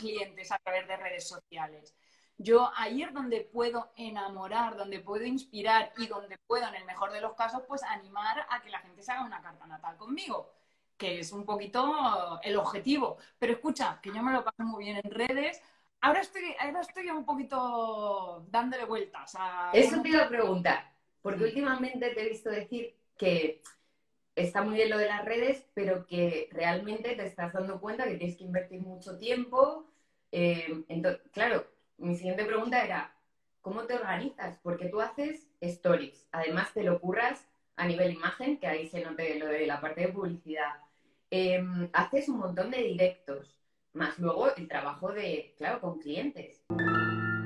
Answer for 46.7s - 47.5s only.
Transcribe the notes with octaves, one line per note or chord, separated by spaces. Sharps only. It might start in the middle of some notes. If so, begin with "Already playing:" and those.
Already playing: A2 F3
A6
E6
F6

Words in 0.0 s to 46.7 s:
clientes a través de redes sociales. Yo ahí es donde puedo enamorar, donde puedo inspirar y donde puedo, en el mejor de los casos, pues animar a que la gente se haga una carta natal conmigo, que es un poquito el objetivo. Pero escucha, que yo me lo paso muy bien en redes, ahora estoy, ahora estoy un poquito dándole vueltas a... Eso te iba a preguntar, porque últimamente te he visto decir que está muy bien lo de las redes, pero que realmente te estás dando cuenta que tienes que invertir mucho tiempo. Eh, entonces, claro, mi siguiente pregunta era, ¿cómo te organizas? Porque tú haces stories, además te lo curras a nivel imagen, que ahí se note lo de la parte de publicidad. Em, haces un montón de directos más luego el trabajo de, claro, con clientes.